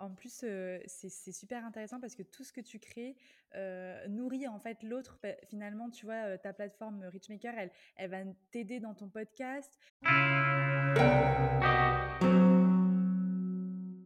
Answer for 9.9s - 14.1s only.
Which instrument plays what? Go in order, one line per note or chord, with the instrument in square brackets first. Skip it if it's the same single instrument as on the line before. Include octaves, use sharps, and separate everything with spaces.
[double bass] C#3 [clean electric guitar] E4 F4
[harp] C2 B3 C#7 [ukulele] A#4 G5
[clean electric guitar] F#4 G4 D#5
[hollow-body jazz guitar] F#3 C4